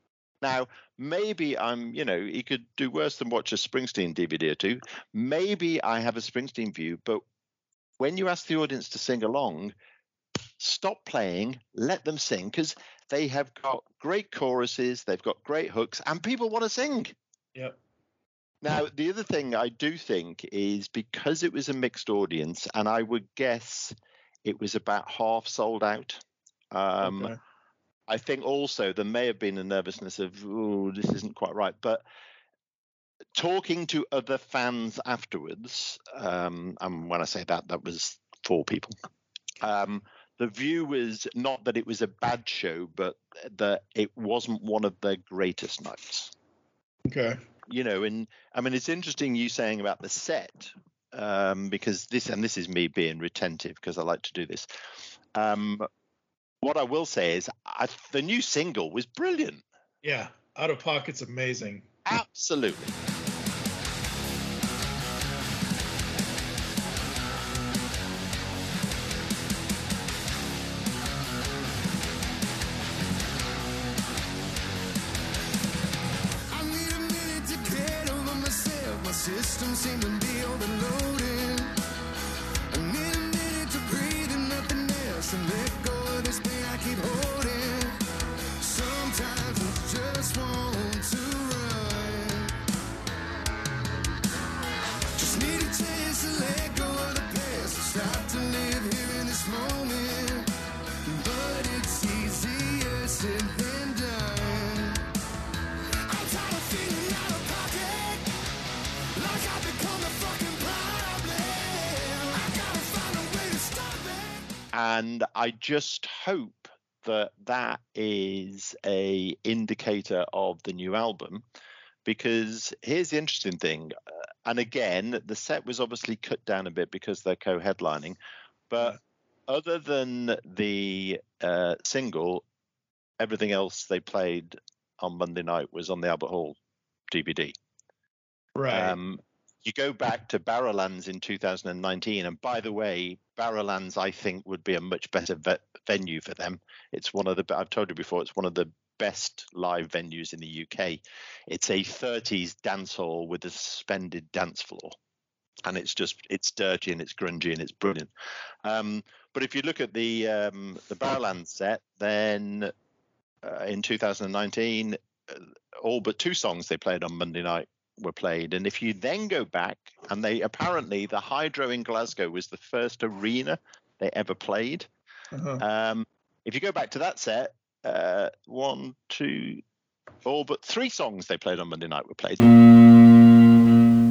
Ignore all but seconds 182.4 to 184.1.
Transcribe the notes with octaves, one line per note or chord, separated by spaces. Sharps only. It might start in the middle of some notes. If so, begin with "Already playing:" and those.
Already playing: A#2
A#2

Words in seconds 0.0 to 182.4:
Now, maybe I'm, you know, he could do worse than watch a Springsteen DVD or two. Maybe I have a Springsteen view, but when you ask the audience to sing along, stop playing, let them sing because they have got great choruses, they've got great hooks, and people want to sing. Yep. Now, the other thing I do think is because it was a mixed audience, and I would guess it was about half sold out. Um, Okay. I think also there may have been a nervousness of, oh, this isn't quite right. But talking to other fans afterwards, um, and when I say that, that was four people. Um, the view was not that it was a bad show, but that it wasn't one of their greatest nights Okay. you know, and I mean, it's interesting you saying about the set um, because this, and this is me being retentive because I like to do this. Um, what I will say is, I, the new single was brilliant. Yeah. Out of pocket's amazing. Absolutely. Just hope that that is a indicator of the new album because here's the interesting thing uh, and again the set was obviously cut down a bit because they're co-headlining but other than the uh, single everything else they played on Monday night was on the Albert Hall DVD Right. um, you go back to Barrowlands in 2019, and by the way, Barrowlands I think would be a much better ve- venue for them. It's one of the I've told you before. It's one of the best live venues in the UK. It's a 30s dance hall with a suspended dance floor, and it's just it's dirty and it's grungy and it's brilliant. Um, but if you look at the um, the Barrowlands set, then uh, in 2019, uh, all but two songs they played on Monday night were played. And if you then go back, and they apparently the Hydro in Glasgow was the first arena they ever played. Um, if you go back to that set, uh, one, two, all but three songs they played on Monday night were played.